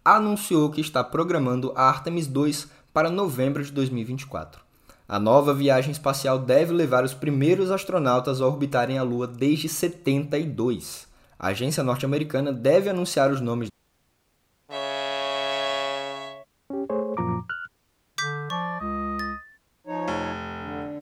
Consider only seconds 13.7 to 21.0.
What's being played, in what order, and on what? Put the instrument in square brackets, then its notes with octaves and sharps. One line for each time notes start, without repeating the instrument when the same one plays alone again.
[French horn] C#3 [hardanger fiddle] C#5 E5
[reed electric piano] C#4 G4
A3 G#4 C5 C#5
F#2 A#2 F3 A#5 D6
F6 F#6
[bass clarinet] D3 [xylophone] D6 G6 B6
[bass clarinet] F3 [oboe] D5 [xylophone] C#6
[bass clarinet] C#2 [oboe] D#5
[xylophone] A6
[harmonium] F3 D#4 C#5
[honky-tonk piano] F1
[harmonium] D3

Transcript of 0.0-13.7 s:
anunciou que está programando a Artemis 2 para novembro de 2024. A nova viagem espacial deve levar os primeiros astronautas a orbitarem a Lua desde 72. A agência norte-americana deve anunciar os nomes